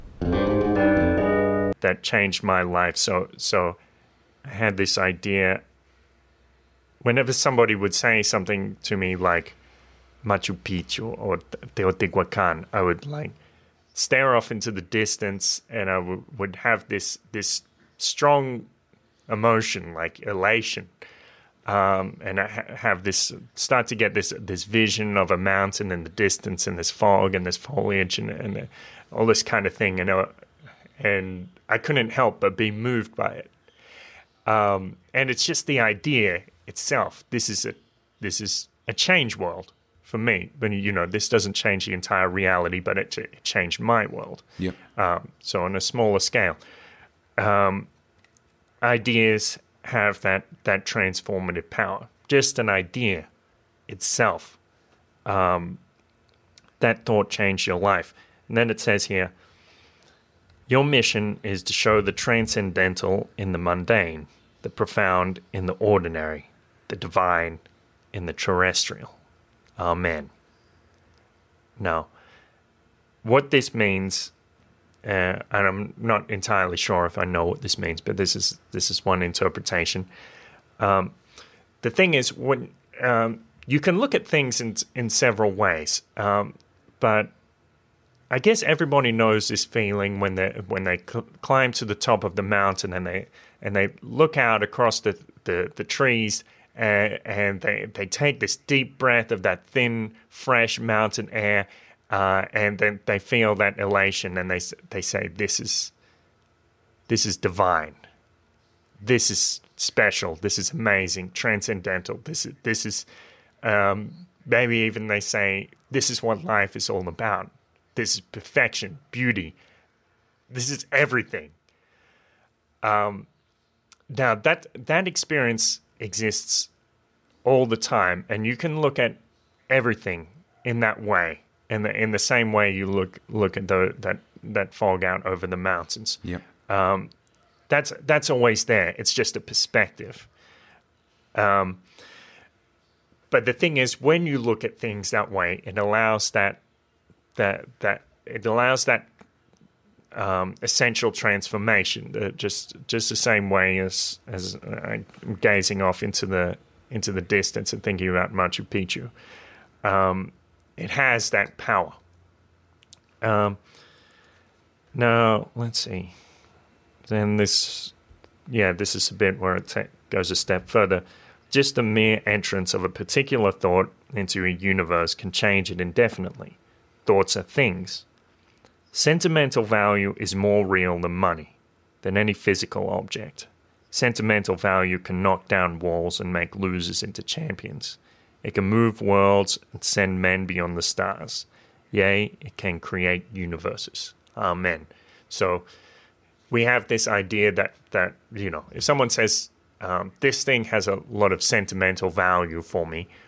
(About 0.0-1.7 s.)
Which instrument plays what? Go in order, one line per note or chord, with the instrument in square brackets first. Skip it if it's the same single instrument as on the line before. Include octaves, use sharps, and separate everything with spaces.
[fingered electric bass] F2
[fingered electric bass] G2 [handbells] G4 C5 G5
[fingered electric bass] G#2
G#2
[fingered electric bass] G2 [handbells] D#4 B4 D5 G5
[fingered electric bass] F2
[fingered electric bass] G2 [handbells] G#4 B4 D#5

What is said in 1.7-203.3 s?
that changed my life. So so I had this idea. Whenever somebody would say something to me like, Machu Picchu or Teotihuacan, I would like stare off into the distance, and I w- would have this this strong emotion like elation. Um, and I ha- have this start to get this this vision of a mountain in the distance, and this fog, and this foliage, and, and all this kind of thing, and uh, and I couldn't help but be moved by it. Um, and it's just the idea itself. This is a this is a change world for me. But you know, this doesn't change the entire reality, but it, it changed my world. Yep. Um, so on a smaller scale, um, ideas have that that transformative power. Just an idea itself, um, that thought changed your life. And then it says here, your mission is to show the transcendental in the mundane, the profound in the ordinary, the divine in the terrestrial. Amen. Now, what this means, uh, and I'm not entirely sure if I know what this means, but this is this is one interpretation. Um, the thing is, when um, you can look at things in in several ways, um, but I guess everybody knows this feeling when they when they cl- climb to the top of the mountain and they and they look out across the the, the trees and, and they they take this deep breath of that thin, fresh mountain air, uh, and then they feel that elation and they they say this is this is divine, this is special, this is amazing, transcendental. This is this is um, maybe even they say this is what life is all about this is perfection, beauty. This is everything. Um, now that that experience exists all the time, and you can look at everything in that way, in the in the same way you look look at the, that that fog out over the mountains. Yep. Um, that's that's always there. It's just a perspective. Um, but the thing is, when you look at things that way, it allows that that that it allows that um, essential transformation. Uh, just just the same way as as I'm gazing off into the into the distance and thinking about Machu Picchu. Um, it has that power. Um, now let's see. Then this, yeah, this is a bit where it goes a step further. Just the mere entrance of a particular thought into a universe can change it indefinitely thoughts are things. Sentimental value is more real than money, than any physical object. Sentimental value can knock down walls and make losers into champions. It can move worlds and send men beyond the stars. Yea, it can create universes. Amen. So we have this idea that, that you know, if someone says, um, this thing has a lot of sentimental value for me,